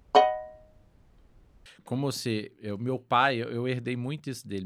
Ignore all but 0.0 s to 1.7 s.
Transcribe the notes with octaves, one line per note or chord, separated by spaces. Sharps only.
D#5 F#5 B5